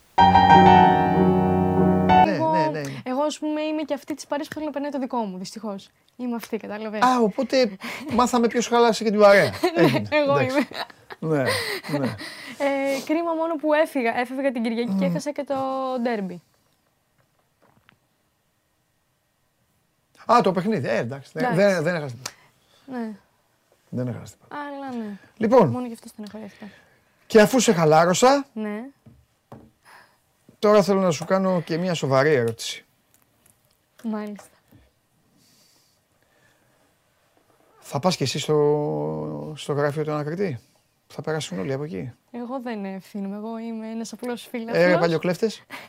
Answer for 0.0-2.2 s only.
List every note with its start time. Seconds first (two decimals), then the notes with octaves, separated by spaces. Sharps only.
0.18 F#2 G5 A#5
0.35 G5 A#5
0.50 D#3 G5 A#5
0.54 F#3
0.66 F#5 A5
0.83 F#2
1.14 D#3 F#3
1.46 F#2
1.77 D#3 F#3
2.09 F#5 A5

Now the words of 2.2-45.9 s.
Ναι, λίγο. ναι, ναι. Εγώ, ας πούμε, είμαι και αυτή της παρέας που θέλει να περνάει το δικό μου, δυστυχώς. Είμαι αυτή, κατάλαβες. Α, οπότε μάθαμε ποιος χάλασε και την παρέα. Έγινε. Εγώ Εντάξει. είμαι. Ναι, ναι. Ε, κρίμα μόνο που έφυγα. Έφευγα την Κυριακή και έχασα και το ντέρμπι. Α, το παιχνίδι. Ε, εντάξει. δεν- Εντάξει. Δεν, δεν έχασε τίποτα. Ναι. Δεν έχασε τίποτα. Αλλά ναι. Λοιπόν, Μόνο γι' αυτό στεναχωρήθηκα. και αφού σε χαλάρωσα, Ναι. τώρα θέλω να σου κάνω και μια σοβαρή ερώτηση. Μάλιστα. Θα πας και εσύ στο, στο γραφείο του ανακριτή. Θα περάσουν όλοι από εκεί; Εγώ δεν ευθύνομαι. Εγώ είμαι ένας απλός φίλο. Ε, παλιοκλέφτες.